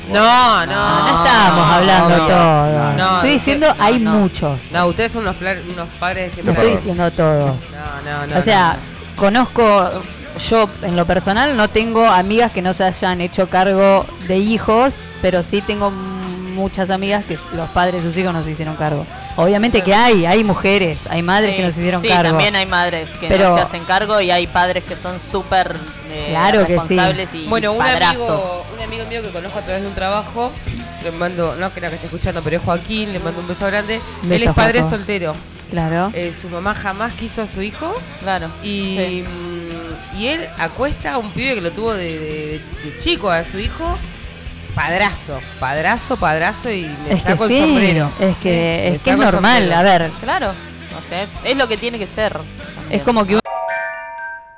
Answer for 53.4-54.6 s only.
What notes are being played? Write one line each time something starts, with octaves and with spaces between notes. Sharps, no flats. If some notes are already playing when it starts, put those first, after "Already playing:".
C#5 E5 F#5 G5 A#5 D6
F#6 G6 A6 A#6 C7 D7
A#5
G6